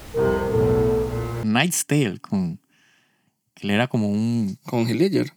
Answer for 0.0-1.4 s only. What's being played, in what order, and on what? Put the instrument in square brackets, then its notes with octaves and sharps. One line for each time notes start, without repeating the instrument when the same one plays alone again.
[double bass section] C2 F2 C3 [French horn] A#4
[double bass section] B1 E2 A2 [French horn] A4
[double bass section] A#2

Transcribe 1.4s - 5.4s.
Night's Tale, con, que él era como un, Con Heath Ledger.